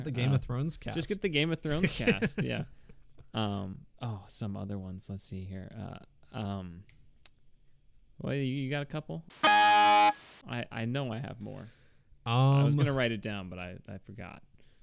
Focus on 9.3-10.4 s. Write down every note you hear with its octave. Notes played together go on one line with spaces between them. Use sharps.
D#4 G#5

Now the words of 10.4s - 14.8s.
I I know I have more. Um, I was gonna write it down, but I I forgot.